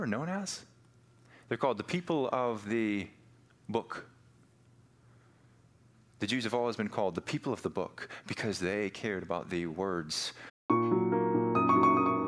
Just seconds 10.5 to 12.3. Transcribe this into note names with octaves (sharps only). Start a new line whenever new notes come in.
A#2 C#6
F#3
A#3
A#2
F#2 D#6
C#6
F#3
C#6
A#3 D#6
C#6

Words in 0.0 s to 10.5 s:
were known as? They're called the people of the book. The Jews have always been called the people of the book because they cared about the words